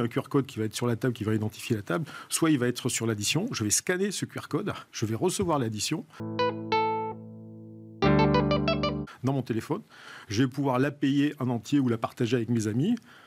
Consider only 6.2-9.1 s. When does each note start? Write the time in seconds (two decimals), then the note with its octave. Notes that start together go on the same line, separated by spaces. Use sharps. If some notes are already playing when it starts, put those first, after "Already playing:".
Already playing: A2 E3
6.39 B4
6.72 A4
8.02 D2 D3 G3 G4
8.19 A4
8.34 B4
8.51 D5
8.68 E5
8.83 D5